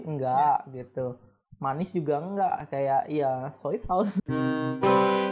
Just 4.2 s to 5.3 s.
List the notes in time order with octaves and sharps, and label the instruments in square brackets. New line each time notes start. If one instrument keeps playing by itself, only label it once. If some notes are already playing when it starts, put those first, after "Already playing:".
[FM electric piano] C3 [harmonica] D#3
[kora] G3 C4 [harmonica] G4 B4